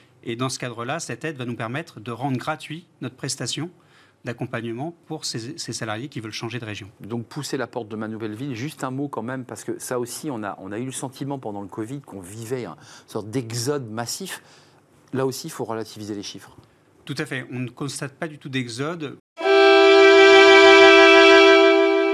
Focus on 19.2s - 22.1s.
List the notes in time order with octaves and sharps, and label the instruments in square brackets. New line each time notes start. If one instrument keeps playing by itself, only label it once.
[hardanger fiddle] E4 G4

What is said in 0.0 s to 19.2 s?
Et dans ce cadre-là, cette aide va nous permettre de rendre gratuit notre prestation d'accompagnement pour ces, salariés qui veulent changer de région. Donc pousser la porte de ma nouvelle ville, juste un mot quand même, parce que ça aussi, on a eu le sentiment pendant le Covid qu'on vivait une sorte d'exode massif. Là aussi, il faut relativiser les chiffres. Tout à fait. On ne constate pas du tout d'exode.